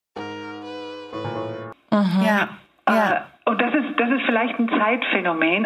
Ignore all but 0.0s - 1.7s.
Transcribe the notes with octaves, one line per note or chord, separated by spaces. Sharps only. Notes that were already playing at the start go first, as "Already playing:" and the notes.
G#2 A#4
B4
A2 B4
A#2
A2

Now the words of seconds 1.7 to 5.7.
Mhm. Ja. Äh, ja. Und das ist, das ist vielleicht ein Zeitphänomen.